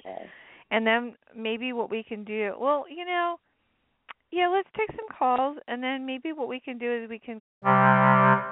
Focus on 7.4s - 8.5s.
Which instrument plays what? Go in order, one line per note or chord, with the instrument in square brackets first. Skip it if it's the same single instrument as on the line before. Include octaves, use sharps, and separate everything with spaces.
[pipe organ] C3 G3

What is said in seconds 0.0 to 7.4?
Okay. and then maybe what we can do. Well, you know, yeah, let's take some calls, and then maybe what we can do is we can